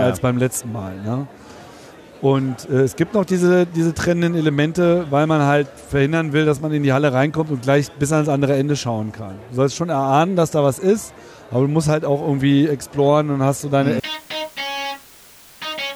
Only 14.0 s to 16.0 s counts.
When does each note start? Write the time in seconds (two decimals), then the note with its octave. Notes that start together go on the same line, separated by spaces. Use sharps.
14.04 D#4
14.31 D#4
14.58 C#4
15.63 D#4
15.79 C#4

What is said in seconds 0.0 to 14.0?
als beim letzten Mal. Ne? Und äh, es gibt noch diese, diese trennenden Elemente, weil man halt verhindern will, dass man in die Halle reinkommt und gleich bis ans andere Ende schauen kann. Du sollst schon erahnen, dass da was ist, aber du musst halt auch irgendwie exploren und hast so deine Mhm.